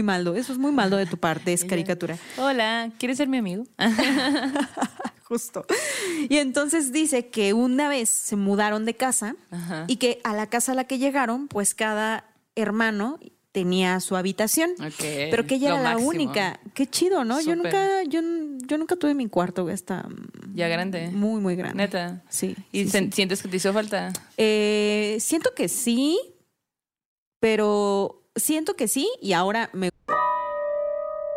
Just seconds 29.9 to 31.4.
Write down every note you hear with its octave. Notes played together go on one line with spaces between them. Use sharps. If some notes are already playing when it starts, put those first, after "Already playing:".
D5 D#5 B5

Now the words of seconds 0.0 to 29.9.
maldo. Eso es muy maldo de tu parte, es caricatura. Hola, ¿quieres ser mi amigo? Justo. Y entonces dice que una vez se mudaron de casa Ajá. y que a la casa a la que llegaron, pues cada hermano tenía su habitación. Pero que ella era la máximo. única. Qué chido, ¿no? Yo nunca, yo, yo nunca tuve mi cuarto, güey, está Ya grande. muy, muy grande. Neta. Sí. ¿Y sí, sen- sí. sientes que te hizo falta? Eh, siento que sí, pero siento que sí y ahora me